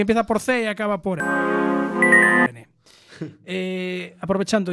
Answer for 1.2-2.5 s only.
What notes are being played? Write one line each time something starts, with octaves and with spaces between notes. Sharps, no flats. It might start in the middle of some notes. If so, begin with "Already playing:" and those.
Already playing: F3 G#3 C#4 G6
F3 G#3 B3
B6
A#6
A6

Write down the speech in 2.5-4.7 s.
N. Eh, aprovechando